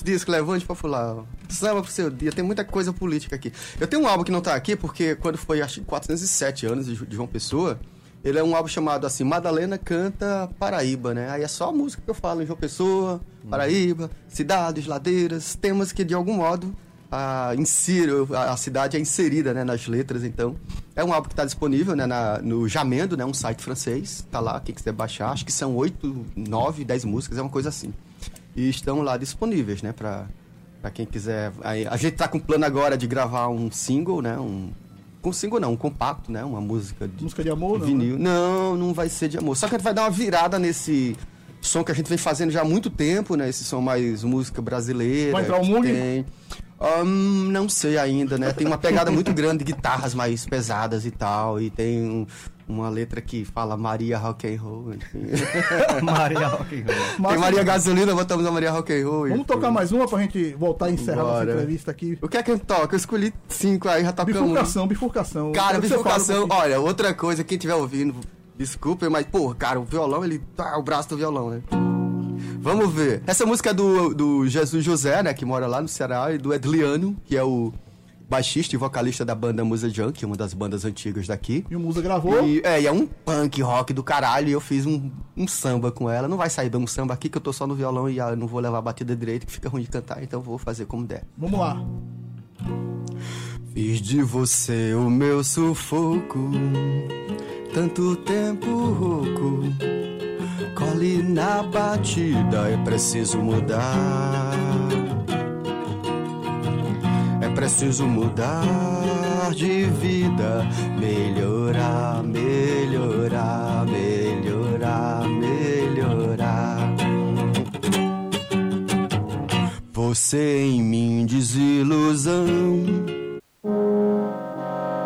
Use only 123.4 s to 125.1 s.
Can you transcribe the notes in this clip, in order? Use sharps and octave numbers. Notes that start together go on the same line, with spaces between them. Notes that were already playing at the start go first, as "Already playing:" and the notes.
C#3 F#3 G#3 C4 D#4
C#3 F#3 C4 D#4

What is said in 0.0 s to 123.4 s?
disco, Levante pra Fular. Samba pro seu dia, tem muita coisa política aqui. Eu tenho um álbum que não tá aqui, porque quando foi, acho que 407 anos de João Pessoa, ele é um álbum chamado assim, Madalena Canta Paraíba, né? Aí é só a música que eu falo em João Pessoa, Paraíba, cidades, ladeiras, temas que de algum modo a, insiro, a, a cidade é inserida né, nas letras, então. É um álbum que está disponível né, na- no Jamendo, né, um site francês, tá lá, quem quiser baixar, acho que são 8, 9, 10 músicas, é uma coisa assim. E estão lá disponíveis, né, pra quem quiser. Aí, a gente tá com plano agora de gravar um single, né, um... Um single não, um compacto, né, uma música de Música de amor, não, vinil. Não, não vai ser de amor. Só que a gente vai dar uma virada nesse som que a gente vem fazendo já há muito tempo, né? Esse som mais música brasileira. Vai entrar o Mug? Tem. Ahn, não sei ainda, né? Tem uma pegada muito grande de guitarras mais pesadas e tal. E tem um- uma letra que fala Maria Rock and Roll. Enfim. Maria Rock and Roll. Tem Maria Gasolina, botamos a Maria Rock and Roll. Vamos enfim. tocar mais uma pra gente voltar a encerrar nossa Bora. entrevista aqui. O que é que a gente toca? Eu escolhi cinco aí, já tocamos. Bifurcação, bifurcação. Cara, um bifurcação, olha, outra coisa, quem estiver ouvindo, desculpa, mas, pô, cara, o violão, ele tá o braço do violão, né? Vamos ver. Essa música é do, do Jesus José, né, que mora lá no Ceará, e do Edliano, que é o baixista e vocalista da banda Musa Junk, uma das bandas antigas daqui. E o Musa gravou. E, é, e é um punk rock do caralho, e eu fiz um, um samba com ela. Não vai sair bem um samba aqui, que eu tô só no violão e ah, eu não vou levar a batida direito, que fica ruim de cantar, então vou fazer como der. Vamos lá. Fiz de você o meu sufoco, tanto tempo rouco. Cole na batida, é preciso mudar. É preciso mudar de vida, melhorar, melhorar, melhorar, melhorar. Você em mim desilusão,